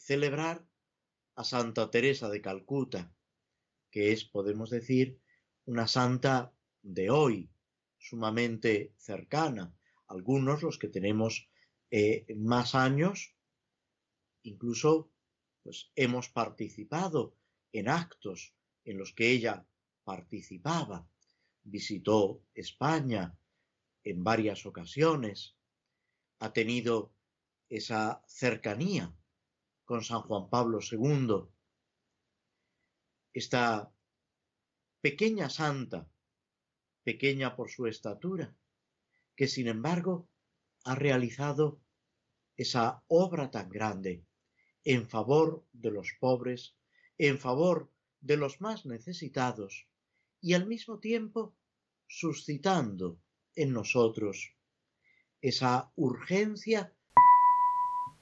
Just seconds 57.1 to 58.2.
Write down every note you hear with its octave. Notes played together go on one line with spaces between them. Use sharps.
B5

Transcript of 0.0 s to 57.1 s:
celebrar a Santa Teresa de Calcuta, que es, podemos decir, una santa de hoy, sumamente cercana. Algunos, los que tenemos eh, más años, incluso pues, hemos participado en actos en los que ella participaba. Visitó España en varias ocasiones, ha tenido esa cercanía con San Juan Pablo II. Esta pequeña santa, pequeña por su estatura, que sin embargo ha realizado esa obra tan grande en favor de los pobres, en favor de los más necesitados y al mismo tiempo suscitando en nosotros esa urgencia